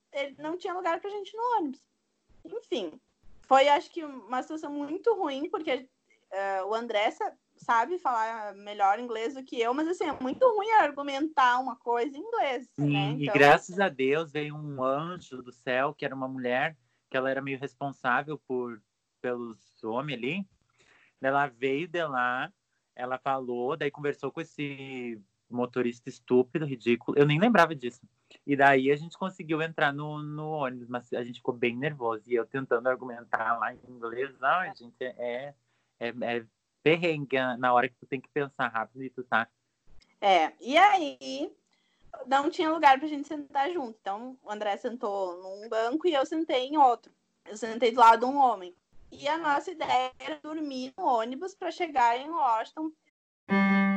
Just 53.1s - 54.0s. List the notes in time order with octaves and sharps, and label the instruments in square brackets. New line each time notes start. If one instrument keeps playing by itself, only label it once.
[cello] G3